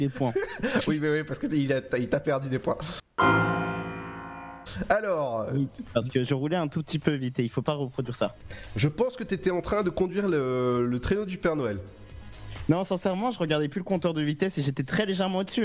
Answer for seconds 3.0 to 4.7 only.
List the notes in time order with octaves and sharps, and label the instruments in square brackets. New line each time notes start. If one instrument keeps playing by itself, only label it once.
[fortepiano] A1 F2 F5 C6 F6